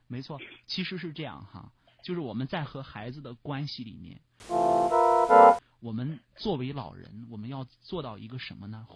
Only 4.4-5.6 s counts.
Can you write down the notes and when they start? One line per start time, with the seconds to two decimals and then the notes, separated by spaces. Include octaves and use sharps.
4.50 C3 E3 A3 F4
4.91 F4 A#4 B4 E5
5.29 G3 A#3 C4 A4 B4 F5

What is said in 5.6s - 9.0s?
我们作为老人，我们要做到一个什么呢？